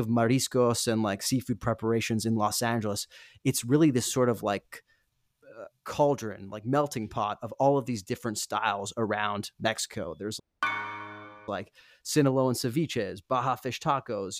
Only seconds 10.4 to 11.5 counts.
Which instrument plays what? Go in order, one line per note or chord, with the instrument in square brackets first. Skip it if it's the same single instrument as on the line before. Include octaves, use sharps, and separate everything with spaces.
[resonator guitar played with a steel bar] G#2 [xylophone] C#6 C#7 [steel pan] D6 [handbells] F#6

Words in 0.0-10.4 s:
of mariscos and like seafood preparations in Los Angeles, it's really this sort of like uh, cauldron, like melting pot of all of these different styles around Mexico. There's